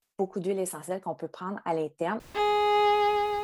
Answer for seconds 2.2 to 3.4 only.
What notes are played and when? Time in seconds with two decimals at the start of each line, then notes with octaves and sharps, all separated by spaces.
2.36 G#4